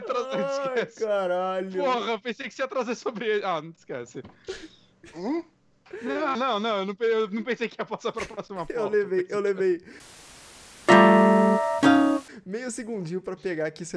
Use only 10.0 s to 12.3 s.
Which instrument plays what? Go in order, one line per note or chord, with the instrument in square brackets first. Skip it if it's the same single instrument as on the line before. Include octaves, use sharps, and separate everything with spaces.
[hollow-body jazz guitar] G3 A3 F4 [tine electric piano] D5 E5 A#5
[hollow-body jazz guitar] C#4 D#4 F5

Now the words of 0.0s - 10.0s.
trazer. Ai, Esquece. caralho. Porra, eu pensei que você ia trazer sobre. Ah, não esquece. Hum? Não, não, não, eu não, pe- eu não pensei que ia passar pra próxima Eu pauta. levei, eu levei